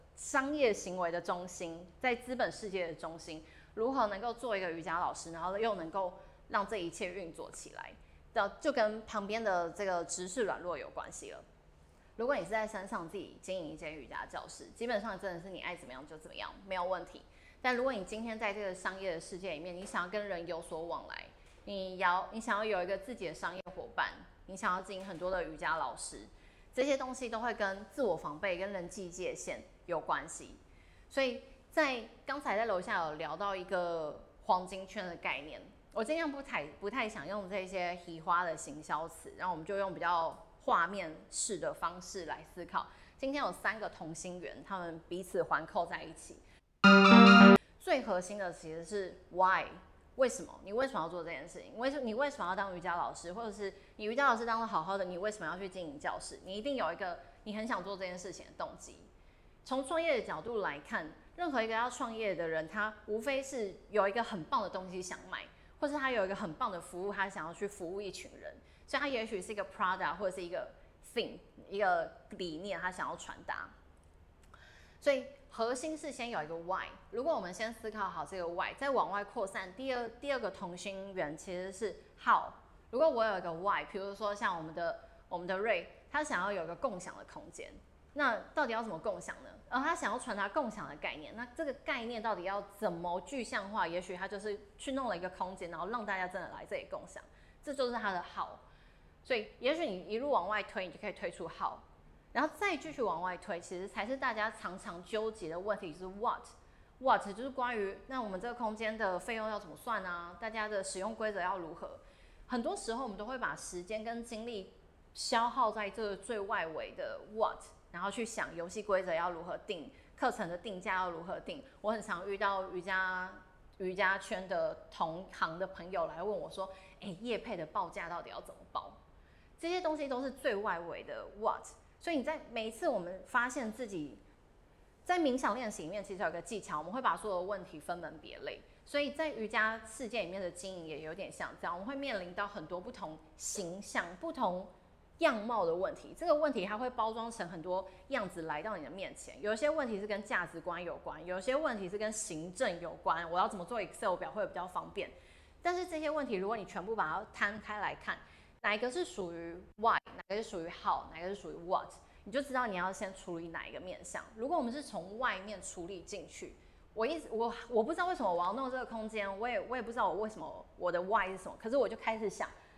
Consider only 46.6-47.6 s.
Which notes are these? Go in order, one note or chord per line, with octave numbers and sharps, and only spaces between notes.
G3 D#6 F6
D6 E6
A#3
D#6 F6
G3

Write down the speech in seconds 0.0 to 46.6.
商业行为的中心，在资本世界的中心，如何能够做一个瑜伽老师，然后又能够让这一切运作起来？的就跟旁边的这个直视软弱有关系了。如果你是在山上自己经营一间瑜伽教室，基本上真的是你爱怎么样就怎么样，没有问题。但如果你今天在这个商业的世界里面，你想要跟人有所往来，你要你想要有一个自己的商业伙伴，你想要经营很多的瑜伽老师，这些东西都会跟自我防备跟人际界限有关系。所以在刚才在楼下有聊到一个黄金圈的概念。我尽量不太不太想用这些奇花的行销词，然后我们就用比较画面式的方式来思考。今天有三个同心圆，他们彼此环扣在一起。